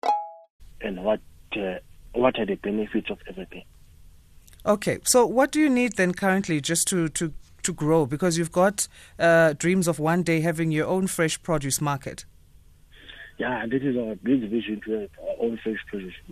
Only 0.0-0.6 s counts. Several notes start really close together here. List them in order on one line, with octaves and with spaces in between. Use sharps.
E5 F#5 G#5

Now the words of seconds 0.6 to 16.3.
and what uh, what are the benefits of everything. Okay, so what do you need then currently just to, to, to grow? Because you've got uh, dreams of one day having your own fresh produce market. Yeah, this is our big vision to have our own fresh produce